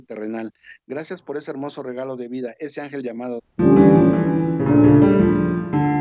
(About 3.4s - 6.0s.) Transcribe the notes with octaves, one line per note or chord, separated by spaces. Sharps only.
D3 F3 G3 C#4
E3
F3
E3
C#3
A#2 F3 A3 D4 A4
C#3
G3
F3
D3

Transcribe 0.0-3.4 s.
terrenal. Gracias por ese hermoso regalo de vida, ese ángel llamado